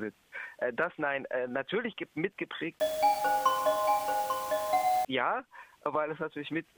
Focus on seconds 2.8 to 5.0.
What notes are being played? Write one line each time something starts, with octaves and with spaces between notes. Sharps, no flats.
D#5
G#5
C5
C6
D#5
G#5
C5
C6
D#5
F#5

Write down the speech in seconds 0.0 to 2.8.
sitzt. Äh, das nein, äh, natürlich mitgeprägt